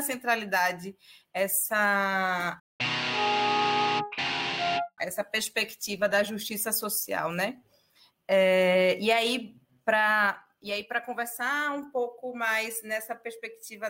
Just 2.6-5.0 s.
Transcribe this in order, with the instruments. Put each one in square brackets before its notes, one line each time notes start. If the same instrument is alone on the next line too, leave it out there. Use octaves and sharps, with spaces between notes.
[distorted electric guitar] B2 D#3
[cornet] G#4
[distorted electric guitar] F2 C#3
[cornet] F5